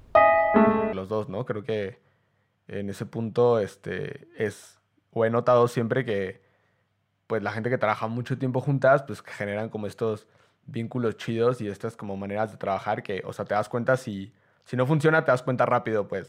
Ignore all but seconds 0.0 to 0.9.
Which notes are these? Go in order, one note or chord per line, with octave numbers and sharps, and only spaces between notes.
D#5 E5 G#5 B6
G#3 A3